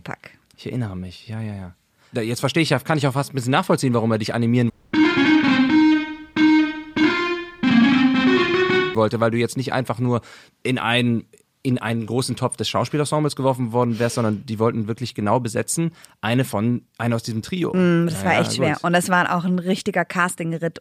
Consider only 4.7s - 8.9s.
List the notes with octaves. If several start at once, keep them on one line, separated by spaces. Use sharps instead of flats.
D#4
F4
C#4
D#4
C#4
C4
D#4
D#4
D#4
F4
C4
A#3
C#4
C4
C4
F#4
F4
F#4
F#4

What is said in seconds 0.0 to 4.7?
Pack. Ich erinnere mich, ja, ja, ja. Jetzt verstehe ich ja, kann ich auch fast ein bisschen nachvollziehen, warum er dich animieren